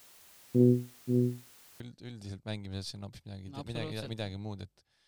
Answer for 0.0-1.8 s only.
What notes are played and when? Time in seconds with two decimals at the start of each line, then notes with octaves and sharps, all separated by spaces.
0.54 B2
1.08 B2